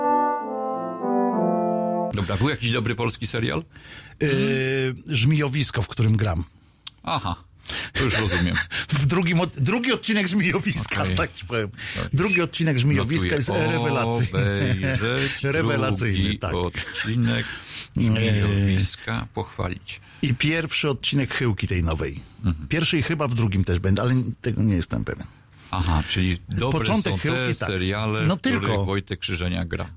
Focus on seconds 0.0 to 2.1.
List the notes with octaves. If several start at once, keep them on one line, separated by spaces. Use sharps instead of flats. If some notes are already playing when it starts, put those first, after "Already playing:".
Already playing: B3 D4
B2
A3 C4
A2 F3
G3 B3
B2 F3 A3